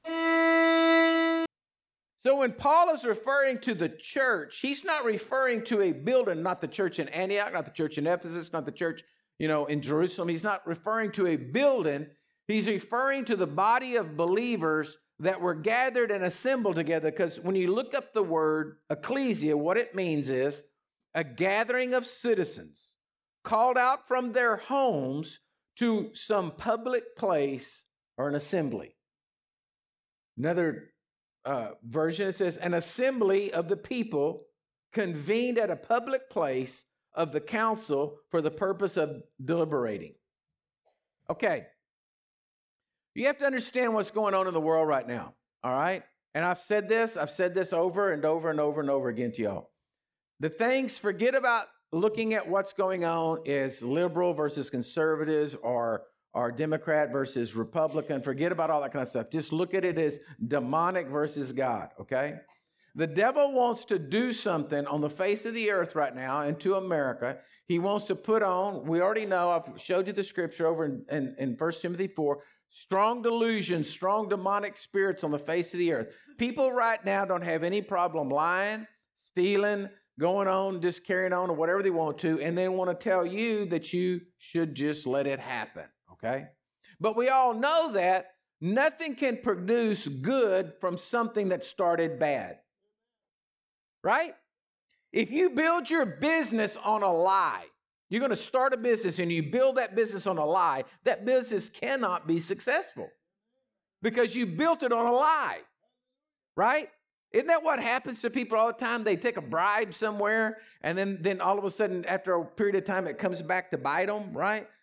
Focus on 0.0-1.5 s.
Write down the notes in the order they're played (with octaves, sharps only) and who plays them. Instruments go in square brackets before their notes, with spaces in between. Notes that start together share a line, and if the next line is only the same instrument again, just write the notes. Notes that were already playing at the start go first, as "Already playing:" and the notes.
[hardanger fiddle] E4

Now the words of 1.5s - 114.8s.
So when Paul is referring to the church, he's not referring to a building, not the church in Antioch, not the church in Ephesus, not the church, you know, in Jerusalem. He's not referring to a building. He's referring to the body of believers that were gathered and assembled together because when you look up the word ecclesia, what it means is a gathering of citizens called out from their homes to some public place or an assembly. Another uh, version says an assembly of the people convened at a public place of the council for the purpose of deliberating. Okay, you have to understand what's going on in the world right now, all right? And I've said this, I've said this over and over and over and over again to y'all. The things, forget about looking at what's going on is liberal versus conservatives or, or Democrat versus Republican. Forget about all that kind of stuff. Just look at it as demonic versus God, okay? The devil wants to do something on the face of the earth right now into America. He wants to put on, we already know, I've showed you the scripture over in, in, in 1 Timothy 4, Strong delusions, strong demonic spirits on the face of the earth. People right now don't have any problem lying, stealing, going on, just carrying on, or whatever they want to, and they want to tell you that you should just let it happen, okay? But we all know that nothing can produce good from something that started bad, right? If you build your business on a lie, you're going to start a business and you build that business on a lie, that business cannot be successful because you built it on a lie, right? Isn't that what happens to people all the time? They take a bribe somewhere, and then, then all of a sudden, after a period of time, it comes back to bite them, right?